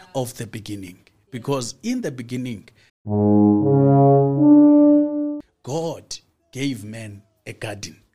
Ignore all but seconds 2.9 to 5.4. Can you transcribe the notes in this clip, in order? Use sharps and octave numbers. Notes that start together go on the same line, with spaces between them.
G#2
C#3
D4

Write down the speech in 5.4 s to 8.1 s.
God gave man a garden.